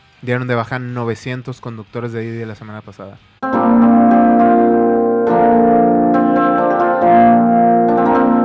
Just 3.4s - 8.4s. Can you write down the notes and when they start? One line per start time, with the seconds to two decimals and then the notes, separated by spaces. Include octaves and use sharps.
3.42 C4
3.53 A#2 G3 A#3 D4
3.82 C4
4.11 G4
4.39 F4
5.27 D3 F3 A#3 D4
6.14 C4
6.36 C4
6.58 D4
6.70 G4
6.80 F4
7.01 A#2 F3 A#3
7.88 D4
7.97 C4
8.05 A#3
8.15 C4